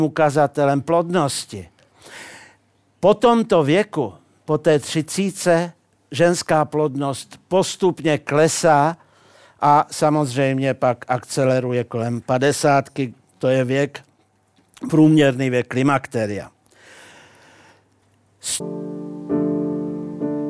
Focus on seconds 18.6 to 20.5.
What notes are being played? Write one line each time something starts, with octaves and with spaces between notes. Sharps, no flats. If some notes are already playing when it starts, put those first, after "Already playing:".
Already playing: D3 F3 A3 D4 G4
D3 F3 A3 D4 G4
D3 A3 D4